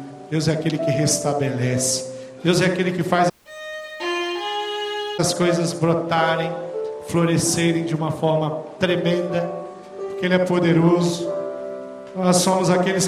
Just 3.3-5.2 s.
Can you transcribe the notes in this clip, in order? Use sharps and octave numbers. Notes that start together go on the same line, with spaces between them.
D#5
F4
G#4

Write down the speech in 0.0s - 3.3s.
Deus é aquele que restabelece, Deus é aquele que faz